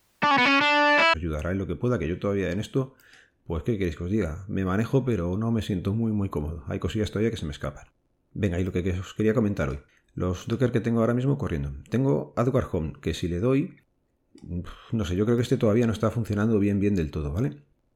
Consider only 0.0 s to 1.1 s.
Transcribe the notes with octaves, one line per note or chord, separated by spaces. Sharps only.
D4
C#4
B3
C#4
D4
E4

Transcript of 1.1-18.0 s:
ayudará en lo que pueda, que yo todavía en esto, pues, ¿qué queréis que os diga? Me manejo, pero no me siento muy, muy cómodo. Hay cosillas todavía que se me escapan. Venga, y lo que os quería comentar hoy. Los Docker que tengo ahora mismo corriendo. Tengo AdWord Home, que si le doy, no sé, yo creo que este todavía no está funcionando bien bien del todo, ¿vale?